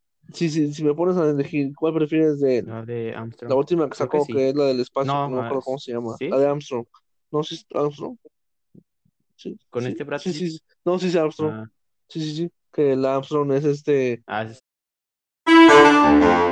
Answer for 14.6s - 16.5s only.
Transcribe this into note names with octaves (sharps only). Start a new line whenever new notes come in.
E4
D3
D4
D2
F2